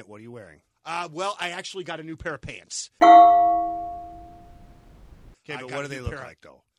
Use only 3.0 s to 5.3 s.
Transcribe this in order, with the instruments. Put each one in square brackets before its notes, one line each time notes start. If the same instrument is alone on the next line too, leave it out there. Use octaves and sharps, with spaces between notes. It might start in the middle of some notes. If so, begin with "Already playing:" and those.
[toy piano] E4 G#4 F5 F#5 C#6 E6